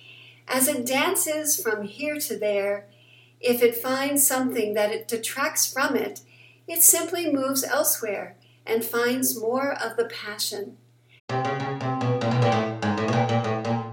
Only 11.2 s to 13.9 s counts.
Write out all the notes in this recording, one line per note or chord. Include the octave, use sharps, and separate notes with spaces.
C3
C#3
C#3
C3
B2
A#2
B2
A#2
A2
G#2
A2
B2
A#2
A#2
A2
A#2